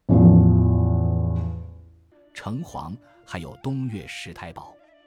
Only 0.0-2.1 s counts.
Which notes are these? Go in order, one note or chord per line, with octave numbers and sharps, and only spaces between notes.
A1 E2 F3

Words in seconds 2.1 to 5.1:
城隍，还有东岳十太保。